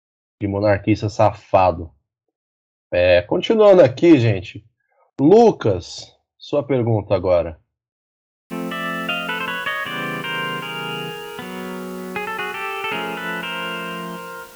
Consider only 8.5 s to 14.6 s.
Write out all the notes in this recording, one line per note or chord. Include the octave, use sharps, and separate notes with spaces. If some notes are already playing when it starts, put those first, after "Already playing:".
Already playing: F3 A3 C4
D5 E5
D#5 F5
A4 B4
C5
B4 C#5
C#5 D#5
C#3 E3 G3 B3 C5 D5
A#4 C5
G#4 A#4
F#3 B3
G#4
A4
F#4 G#4
G4 A4
A4
F3 A3 C#4 G#4 A#4
A4 B4
A#4 C5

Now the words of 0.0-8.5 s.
de monarquista safado. É, continuando aqui, gente. Lucas, sua pergunta agora.